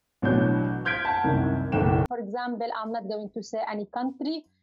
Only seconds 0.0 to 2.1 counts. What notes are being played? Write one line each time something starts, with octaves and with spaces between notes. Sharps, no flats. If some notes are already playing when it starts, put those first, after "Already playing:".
A1 B2 F#3 D4 F#4 G6
F6 G6 G#6 B6 D7
F#5 A5
C2 F#2 C3 D#3
F#1 B1 E2 G5 E7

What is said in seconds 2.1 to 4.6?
For example, I'm not going to say any country.